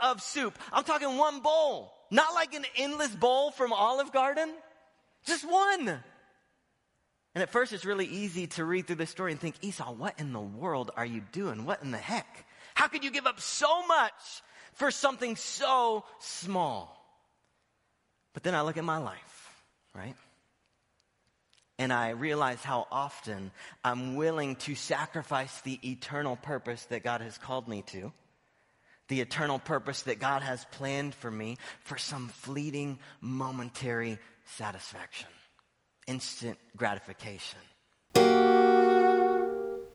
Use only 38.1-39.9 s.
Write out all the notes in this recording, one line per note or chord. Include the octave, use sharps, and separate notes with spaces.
A#3 F#4 G4